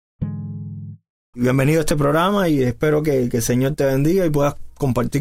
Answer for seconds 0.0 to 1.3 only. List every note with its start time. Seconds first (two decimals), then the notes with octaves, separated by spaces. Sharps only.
0.21 G#2 D3 E3 G#3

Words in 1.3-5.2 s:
Bienvenido a este programa y espero que, que el Señor te bendiga y puedas compartir